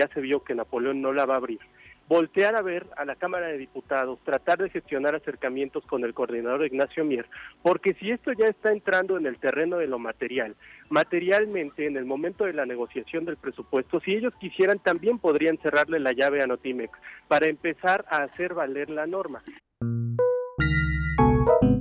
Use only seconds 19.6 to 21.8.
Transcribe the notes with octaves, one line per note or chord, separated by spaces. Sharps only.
A#2
B4
C#2 D#3 F6 A#6 B6
G#1 C#2 B2 A4 G#5 C#6
A#4 B4 D#5 E5
G#1 G#2 C3 B3